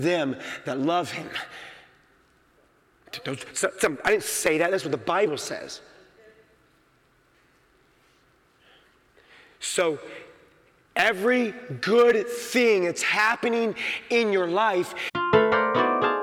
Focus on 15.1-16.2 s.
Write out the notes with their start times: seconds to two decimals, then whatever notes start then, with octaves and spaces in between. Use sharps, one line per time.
15.15 F4
15.33 A3 A4 B4 E5 F5
15.52 A#4 C5 D5 F5 F#5 B5
15.74 B3 D#4 E4 F#4 C5 D5
16.01 G#4 C5 F5 A5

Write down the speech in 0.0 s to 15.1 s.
them that love him. I didn't say that, that's what the Bible says. So Every good thing that's happening in your life